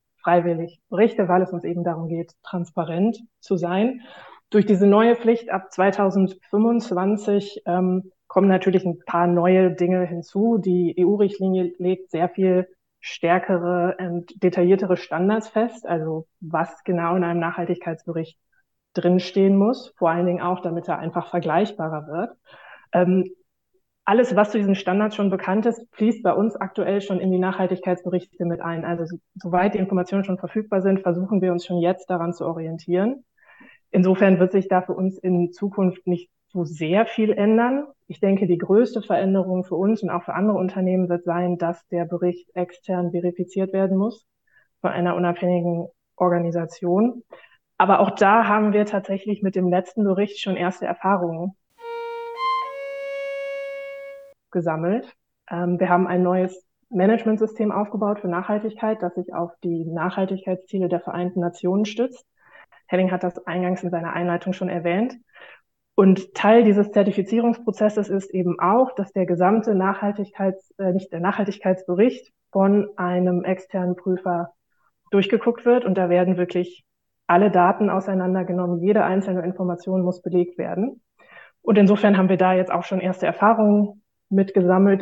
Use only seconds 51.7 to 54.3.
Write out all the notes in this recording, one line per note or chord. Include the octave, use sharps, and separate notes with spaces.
A#4
C6
C#5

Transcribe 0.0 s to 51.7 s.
freiwillig Berichte, weil es uns eben darum geht, transparent zu sein. Durch diese neue Pflicht ab 2025 ähm, kommen natürlich ein paar neue Dinge hinzu. Die EU-Richtlinie legt sehr viel stärkere und detailliertere Standards fest, also was genau in einem Nachhaltigkeitsbericht drinstehen muss, vor allen Dingen auch, damit er einfach vergleichbarer wird. Ähm, alles, was zu diesen Standards schon bekannt ist, fließt bei uns aktuell schon in die Nachhaltigkeitsberichte mit ein. Also so, soweit die Informationen schon verfügbar sind, versuchen wir uns schon jetzt daran zu orientieren. Insofern wird sich da für uns in Zukunft nicht so sehr viel ändern. Ich denke, die größte Veränderung für uns und auch für andere Unternehmen wird sein, dass der Bericht extern verifiziert werden muss von einer unabhängigen Organisation. Aber auch da haben wir tatsächlich mit dem letzten Bericht schon erste Erfahrungen